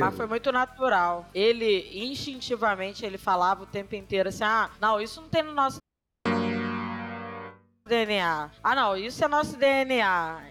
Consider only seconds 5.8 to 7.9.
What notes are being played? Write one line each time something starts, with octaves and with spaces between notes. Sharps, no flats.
G2 F#3 A#3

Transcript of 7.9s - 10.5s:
DNA. Ah, não, isso é nosso DNA.